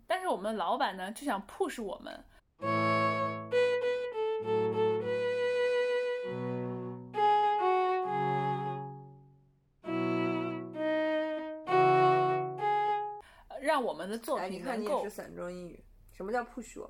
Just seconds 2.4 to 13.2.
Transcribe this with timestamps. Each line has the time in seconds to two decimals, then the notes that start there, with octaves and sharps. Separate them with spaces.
2.62 A2 E3 C#5
3.52 B4
3.82 B4
4.13 A4
4.43 A2 F#3 A4
4.73 A4
5.04 B4
6.24 B2 F#3
7.14 G#4
7.59 F#4
8.05 C#3 F#3 G#4
9.86 B2 F#3 E4
10.76 D#4
11.67 C#3 E3 F#4
12.58 G#4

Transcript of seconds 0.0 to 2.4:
但是我们老板呢就想 push 我们，